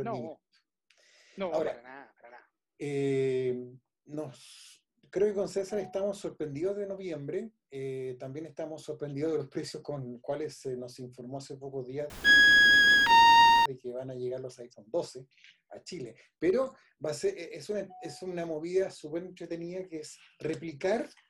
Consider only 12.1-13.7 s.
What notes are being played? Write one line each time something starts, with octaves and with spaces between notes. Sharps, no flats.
G#6
A#5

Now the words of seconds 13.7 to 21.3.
de que van a llegar los iPhone 12 a Chile. Pero va a ser, es, una, es una movida súper entretenida que es replicar